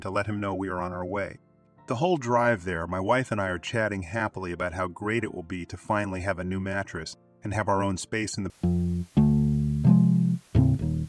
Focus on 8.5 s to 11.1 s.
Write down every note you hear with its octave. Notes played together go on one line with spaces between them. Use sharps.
F2
D2 A3
C3 F3 G#3
D#2 A2 C#3 C4
D#1 D#2